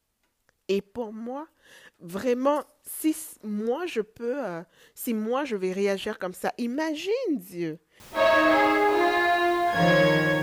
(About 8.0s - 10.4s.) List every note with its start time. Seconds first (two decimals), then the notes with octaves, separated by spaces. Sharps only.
8.17 D#4 C#5 E5
8.52 G#4
8.92 F4
9.72 D#3 F3 C#5 G#6